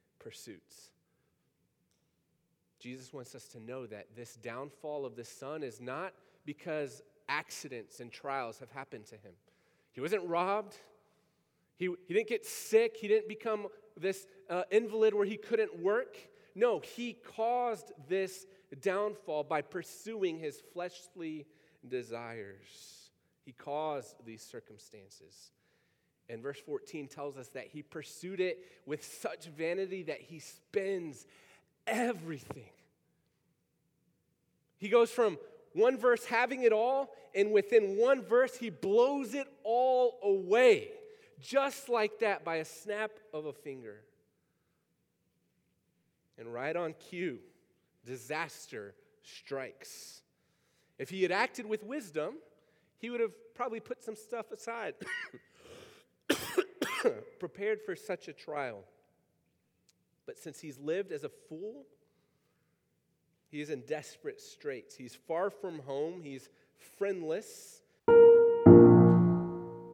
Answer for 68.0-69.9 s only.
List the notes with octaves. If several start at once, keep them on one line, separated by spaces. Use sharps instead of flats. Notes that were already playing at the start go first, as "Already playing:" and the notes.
A#4
A#1 A#2 F3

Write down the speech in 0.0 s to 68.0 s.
pursuits. Jesus wants us to know that this downfall of the son is not because accidents and trials have happened to him. He wasn't robbed. He, he didn't get sick. He didn't become this uh, invalid where he couldn't work. No, he caused this downfall by pursuing his fleshly desires. He caused these circumstances. And verse 14 tells us that he pursued it with such vanity that he spends everything. He goes from one verse having it all, and within one verse, he blows it all away, just like that by a snap of a finger. And right on cue, disaster strikes. If he had acted with wisdom, he would have probably put some stuff aside, prepared for such a trial. But since he's lived as a fool, he is in desperate straits. He's far from home, he's friendless,